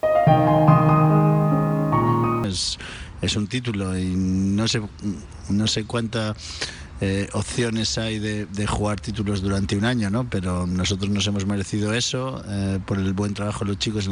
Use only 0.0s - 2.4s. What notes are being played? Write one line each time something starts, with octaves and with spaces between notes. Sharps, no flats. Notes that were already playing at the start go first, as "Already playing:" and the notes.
D#5
F5
D#3 D#5 G5
G#5 C6
D#3 C6 D#6
C6 D#6
G#3
C#4
A#2 A#5 C#6
D#6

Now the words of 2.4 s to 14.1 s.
Es, es un título y no sé, no sé cuánta eh, opciones hay de, de jugar títulos durante un año, ¿no? Pero nosotros nos hemos merecido eso eh, por el buen trabajo de los chicos en